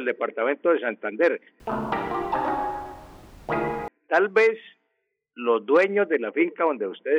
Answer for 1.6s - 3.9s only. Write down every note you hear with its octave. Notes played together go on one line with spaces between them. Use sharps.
C#2 B2 A3
G2 E3 G3 A#3 G4 A#5
F4 G4
C3 D#4 C5 G#5 A5
C#4 D#4 F#4
D2 D#3 F3 A#3 E4 G#4